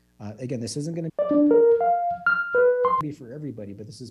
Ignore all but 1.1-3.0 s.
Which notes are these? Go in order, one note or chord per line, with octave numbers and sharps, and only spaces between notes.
D5
D4
A#4
F5
F6
B4
C6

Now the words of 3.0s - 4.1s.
be for everybody, but this is